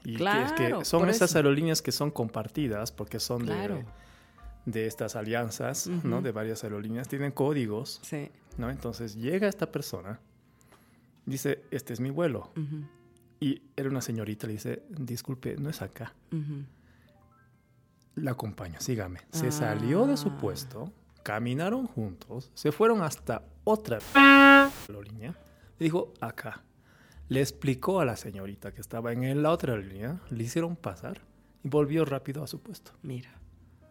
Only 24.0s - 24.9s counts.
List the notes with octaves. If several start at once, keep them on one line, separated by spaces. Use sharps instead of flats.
C#4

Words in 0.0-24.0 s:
Y que- es Claro, que son esas eso. aerolíneas que son compartidas porque son de- Claro. de, estas alianzas, ¿no? De varias aerolíneas. Tienen códigos, Sí. ¿no? Entonces llega esta persona, dice, este es mi vuelo. Y era una señorita, le dice, disculpe, no es acá. ujú. La acompaño, sígame. Se Ah. salió de su puesto, caminaron juntos, se fueron hasta otra.